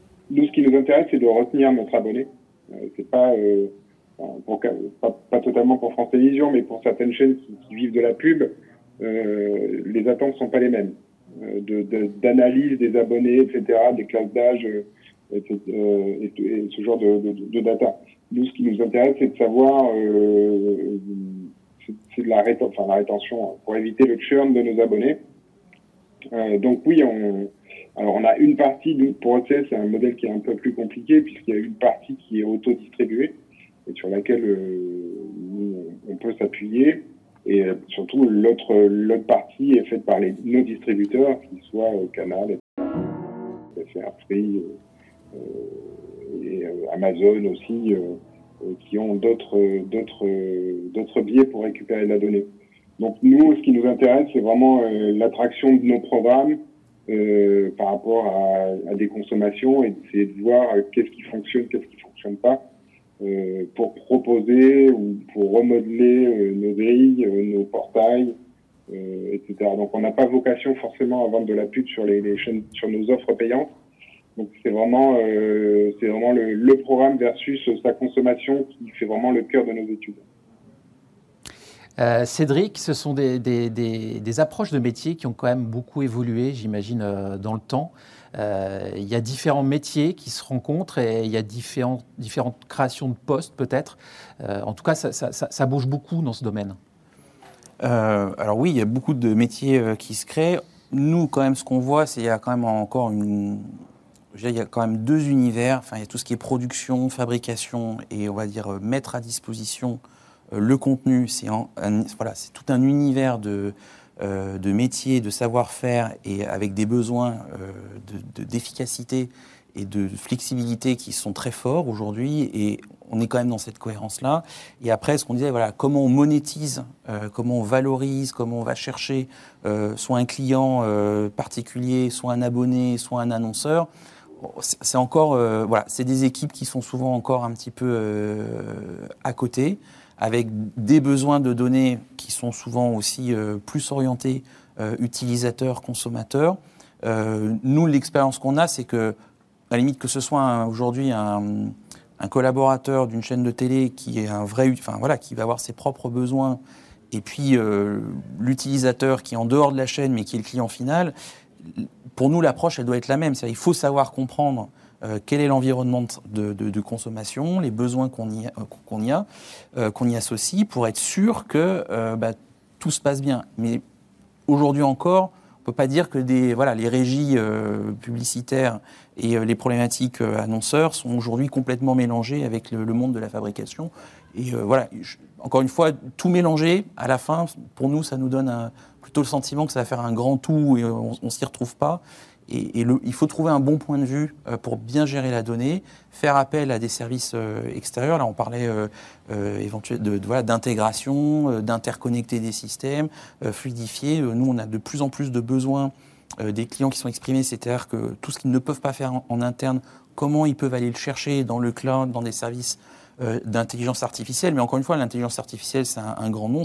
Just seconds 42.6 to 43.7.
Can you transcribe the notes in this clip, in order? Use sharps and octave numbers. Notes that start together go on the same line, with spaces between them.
C#4 D#4 E4
A#2 D#3 F3 F#3